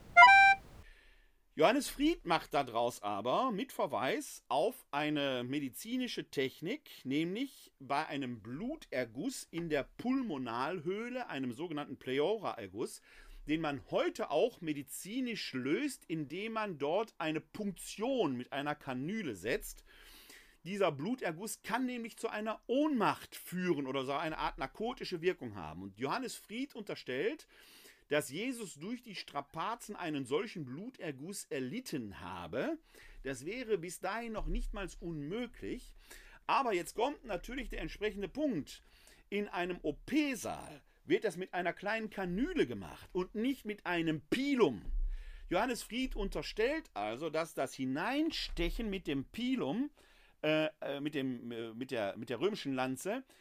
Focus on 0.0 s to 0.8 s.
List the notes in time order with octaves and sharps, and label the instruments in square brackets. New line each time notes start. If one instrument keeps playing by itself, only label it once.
[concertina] F5
B5
G5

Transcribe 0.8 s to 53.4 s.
Johannes Fried macht daraus aber mit Verweis auf eine medizinische Technik, nämlich bei einem Bluterguss in der Pulmonalhöhle, einem sogenannten Pleura-Erguss, den man heute auch medizinisch löst, indem man dort eine Punktion mit einer Kanüle setzt. Dieser Bluterguss kann nämlich zu einer Ohnmacht führen oder so eine Art narkotische Wirkung haben. Und Johannes Fried unterstellt, dass Jesus durch die Strapazen einen solchen Bluterguss erlitten habe. Das wäre bis dahin noch nichtmals unmöglich. Aber jetzt kommt natürlich der entsprechende Punkt. In einem OP-Saal wird das mit einer kleinen Kanüle gemacht und nicht mit einem Pilum. Johannes Fried unterstellt also, dass das Hineinstechen mit dem Pilum, äh, äh, mit, dem, äh, mit, der, mit der römischen Lanze,